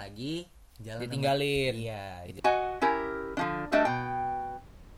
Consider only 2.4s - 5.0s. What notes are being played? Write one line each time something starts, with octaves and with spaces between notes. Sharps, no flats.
F#4 D#5 F#5 G#5
C#4 E4 G4 A#4
D3 F3 D4
G3 A3 D4 F#4 D#5 E5
B2 G5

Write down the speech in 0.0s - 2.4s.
lagi jalan sama- ditinggalin iya itu